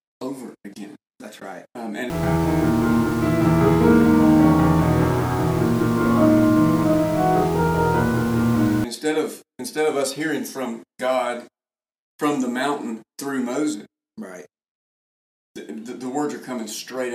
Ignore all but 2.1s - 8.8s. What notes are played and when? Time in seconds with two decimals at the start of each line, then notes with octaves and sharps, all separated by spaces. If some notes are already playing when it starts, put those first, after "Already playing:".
Already playing: E2 E4
2.23 E2
2.43 D#3
2.62 A#2
2.82 A#2
3.02 A#2
3.21 E3 E4
3.41 E2 E4
3.61 E2 G#4
3.80 G#2 A#3
4.00 G#2
4.20 D#3
4.39 E2 C#4
4.59 E2
4.79 B2
4.99 F#2
5.18 F#2
5.38 E3
5.58 A#2
5.78 A#2
5.97 A#2
6.05 C#4
6.17 G#2 D#4
6.37 G#2
6.56 E3
6.76 G#2
6.85 D#4
6.96 G#2 E4
7.15 E3 F#4
7.35 E2 G#4
7.55 E2 A#4
7.74 B2 A#4
7.94 A#2 B4
8.14 A#2
8.34 A#2
8.54 G#2